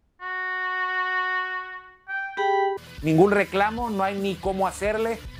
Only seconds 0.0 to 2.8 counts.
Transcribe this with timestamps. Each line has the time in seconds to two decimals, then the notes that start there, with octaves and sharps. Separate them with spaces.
0.21 F#4
2.08 G5
2.37 G4 G#4 G5 B5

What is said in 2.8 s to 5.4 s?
ningún reclamo, no hay ni cómo hacerle.